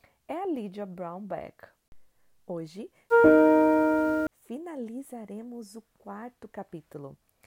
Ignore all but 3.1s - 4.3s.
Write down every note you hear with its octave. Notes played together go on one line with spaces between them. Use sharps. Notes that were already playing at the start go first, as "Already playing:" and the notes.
Already playing: A#4
D#4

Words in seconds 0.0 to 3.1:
é a Lydia Brownback. Hoje